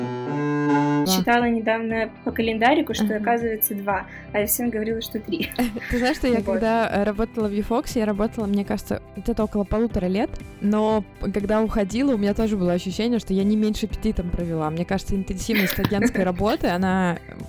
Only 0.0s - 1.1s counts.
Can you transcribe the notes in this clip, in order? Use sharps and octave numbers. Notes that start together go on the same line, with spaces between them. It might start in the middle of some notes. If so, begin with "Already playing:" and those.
Already playing: B2
D3
D3